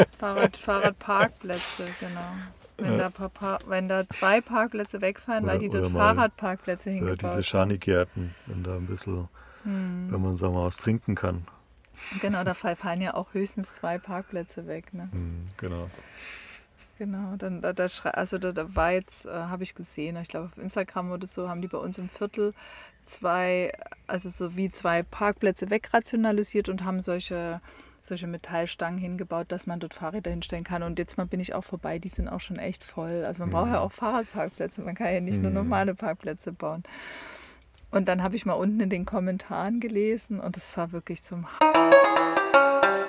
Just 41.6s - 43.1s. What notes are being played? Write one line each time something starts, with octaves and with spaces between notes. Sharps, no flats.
D#4
E3
C#5
G#4
E3
G4
C#4
G3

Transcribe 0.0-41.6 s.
Fahrrad, Fahrradparkplätze, genau. Wenn, Ja. da paar Pa- wenn da zwei Parkplätze wegfallen, weil Oder- die dort oder Fahrradparkplätze Oder hingebaut diese haben. Schanigärten, wenn da ein bisschen, Hm. wenn man sagen wir mal was trinken kann. Genau, da fall- fallen ja auch höchstens zwei Parkplätze weg. Ne? Hm, genau. Genau, dann da, da also da, da war jetzt, äh, habe ich gesehen, ich glaube auf Instagram oder so, haben die bei uns im Viertel zwei, also so wie zwei Parkplätze wegrationalisiert und haben solche, solche Metallstangen hingebaut, dass man dort Fahrräder hinstellen kann. Und jetzt mal bin ich auch vorbei, die sind auch schon echt voll. Also man braucht ja Mhm. auch Fahrradparkplätze, man kann ja nicht nur Mhm. normale Parkplätze bauen. Und dann habe ich mal unten in den Kommentaren gelesen und es war wirklich zum